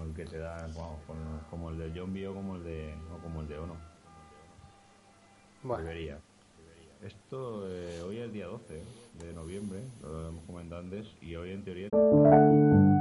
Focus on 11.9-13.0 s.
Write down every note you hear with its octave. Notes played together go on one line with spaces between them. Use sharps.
A3 D5
D3
D5
E5
A3 F#5
D3
G2